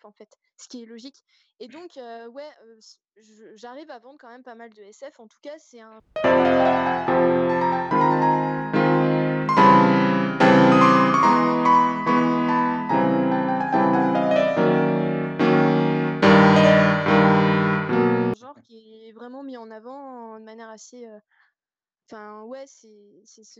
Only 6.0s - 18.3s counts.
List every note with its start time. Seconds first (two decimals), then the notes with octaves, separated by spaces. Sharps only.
6.16 D#5
6.24 F2 C3 F3 D5 E5
6.40 F#5
6.45 D#5 F5
6.60 G5
6.65 E5 F#5
6.86 F#5 G#5
7.07 F2 C3 F3 G5 A5
7.49 A5
7.61 A#5
7.72 G5 A5
7.91 D#3 G#3 C4 F4 B5
8.01 A#5
8.11 A5
8.22 G#5 A#5
8.73 D#3 G#3 C4 F4
9.49 C6
9.57 C#3 E3 G3 C4 A5 B5
10.40 C#3 E3 G3 C4 G5 A5
10.72 D#6
10.81 C6 D6
11.14 C#6
11.23 E3 G#3 B3 A#5 C6
11.65 B5 C#6
12.06 E3 G#3 B3 B5 C#6
12.48 A5 B5
12.89 C#3 E3 G3 C4 E4 G#5 A#5
13.31 G5 A5
13.48 G5
13.61 G#5
13.73 C#3 E3 G3 C4 E4 G5 A5
13.93 F#5 G#5
14.15 D#5 F5
14.31 D#5
14.36 D5 E5
14.56 D#3 F#3 A#3 C#4
15.39 D#3 F#3 A#3 C#4
16.22 G2 D#3 G3 D5
16.56 D#5
16.64 D5
17.06 G2 D#3 G3
17.89 B2 F#3 A#3